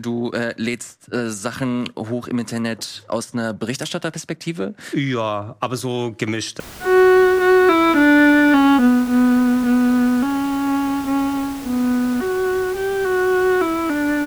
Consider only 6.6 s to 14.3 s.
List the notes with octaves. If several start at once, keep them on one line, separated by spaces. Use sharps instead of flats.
F#4
F#4
E4
D4
C#4
B3
B3
B3
C#4
C#4
B3
F#4
G4
F#4
E4
D4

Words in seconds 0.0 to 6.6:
Du äh, lädst äh, Sachen hoch im Internet aus einer Berichterstatterperspektive. Ja, aber so gemischt.